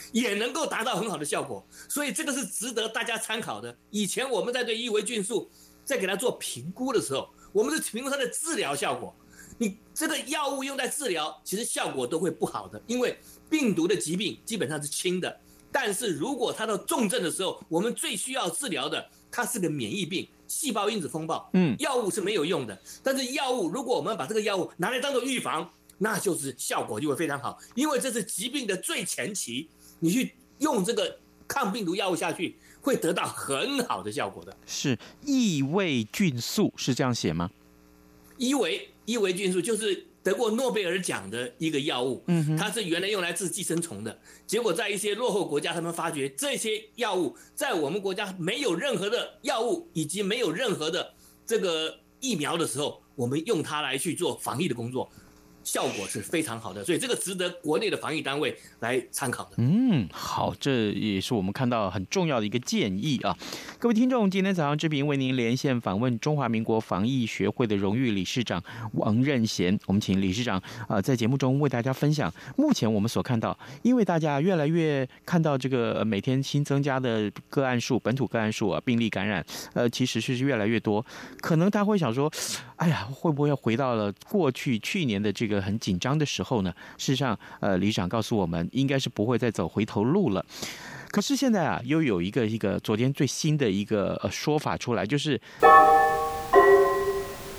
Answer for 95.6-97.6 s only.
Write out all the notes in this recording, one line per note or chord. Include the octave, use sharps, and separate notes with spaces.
A#4 D#5 G5 C#6
G4 C#5 F5 C6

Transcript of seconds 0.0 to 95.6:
也能够达到很好的效果。所以这个是值得大家参考的。以前我们在对伊维菌素在给他做评估的时候，我们是评估它的治疗效果。你这个药物用在治疗，其实效果都会不好的，因为病毒的疾病基本上是轻的。但是如果它到重症的时候，我们最需要治疗的，它是个免疫病。细胞因子风暴，嗯，药物是没有用的。但是药物，如果我们把这个药物拿来当做预防，那就是效果就会非常好，因为这是疾病的最前期，你去用这个抗病毒药物下去，会得到很好的效果的。是异味菌素是这样写吗？伊维伊维菌素就是。得过诺贝尔奖的一个药物，嗯，它是原来用来治寄生虫的，结果在一些落后国家，他们发觉这些药物在我们国家没有任何的药物以及没有任何的这个疫苗的时候，我们用它来去做防疫的工作。效果是非常好的，所以这个值得国内的防疫单位来参考的。嗯，好，这也是我们看到很重要的一个建议啊。各位听众，今天早上志平为您连线访问中华民国防疫学会的荣誉理事长王任贤，我们请理事长啊在节目中为大家分享目前我们所看到，因为大家越来越看到这个每天新增加的个案数、本土个案数啊、病例感染，呃，其实是越来越多，可能他会想说，哎呀，会不会回到了过去去年的这个。很紧张的时候呢，事实上，呃，理事长告诉我们，应该是不会再走回头路了。可是现在啊，又有一个一个昨天最新的一个呃说法出来，就是